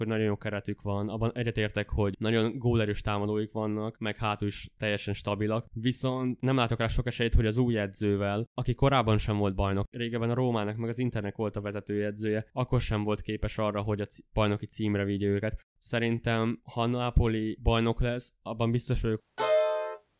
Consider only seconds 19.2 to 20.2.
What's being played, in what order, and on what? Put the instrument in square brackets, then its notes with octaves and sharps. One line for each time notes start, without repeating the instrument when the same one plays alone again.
[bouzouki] F#4 A4 C5 D#5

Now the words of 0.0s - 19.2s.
hogy nagyon jó keretük van, abban egyetértek, hogy nagyon gólerős támadóik vannak, meg hátul is teljesen stabilak. Viszont nem látok rá sok esélyt, hogy az új edzővel, aki korábban sem volt bajnok, régebben a Rómának meg az Internek volt a vezetőedzője, akkor sem volt képes arra, hogy a bajnoki címre vigye őket. Szerintem, ha Napoli bajnok lesz, abban biztos vagyok,